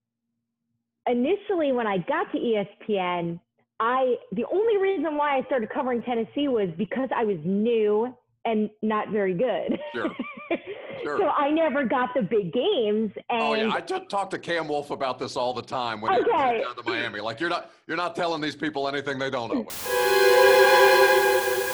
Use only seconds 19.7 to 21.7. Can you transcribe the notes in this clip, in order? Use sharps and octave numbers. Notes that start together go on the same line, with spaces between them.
F#4 G4 B4 C5 G#5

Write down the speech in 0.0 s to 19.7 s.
initially when I got to ESPN, I the only reason why I started covering Tennessee was because I was new and not very good. Sure. Sure. so I never got the big games. And oh yeah, I just talk to Cam Wolfe about this all the time when okay. you're down to Miami. Like you're not you're not telling these people anything they don't know.